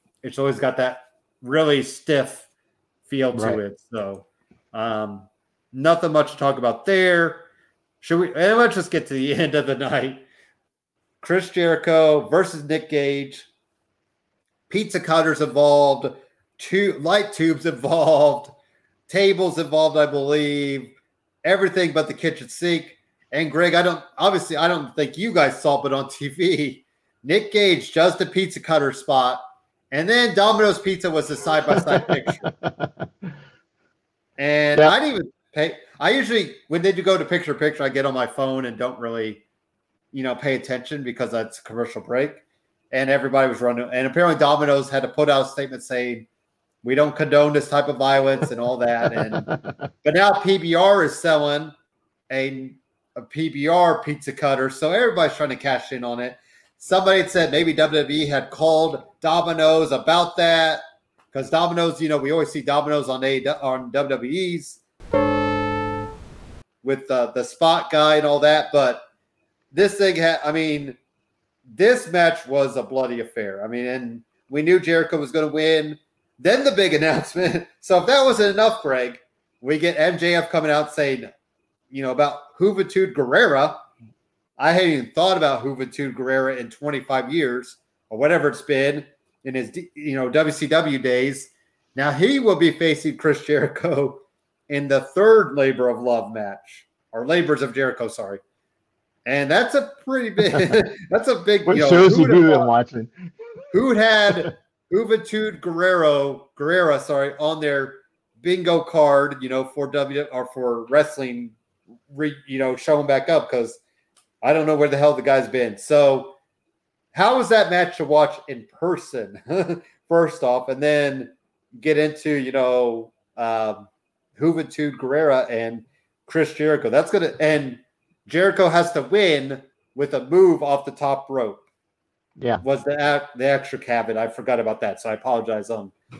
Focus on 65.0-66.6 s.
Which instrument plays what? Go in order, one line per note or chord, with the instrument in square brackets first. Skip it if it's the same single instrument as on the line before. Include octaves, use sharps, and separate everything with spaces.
[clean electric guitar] G#2 D4 C5 [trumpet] A4 [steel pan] C#5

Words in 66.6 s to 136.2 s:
with uh, the spot guy and all that. But this thing had, I mean, this match was a bloody affair. I mean, and we knew Jericho was going to win. Then the big announcement. So if that wasn't enough, Greg, we get MJF coming out saying, you know, about Juventud Guerrera. I hadn't even thought about Juventud Guerrera in 25 years or whatever it's been. in his you know WCW days. Now he will be facing Chris Jericho in the third Labor of Love match or Labors of Jericho, sorry. And that's a pretty big. that's a big. What you know, shows who have you have been watching? who had Juventud Guerrero Guerrera, sorry, on their bingo card, you know, for W or for wrestling, re, you know, showing back up because I don't know where the hell the guy's been. So, how was that match to watch in person? First off, and then get into you know um, Juventud Guerrera and Chris Jericho. That's gonna and Jericho has to win with a move off the top rope Yeah. was the the extra caveat. I forgot about that, so I apologize on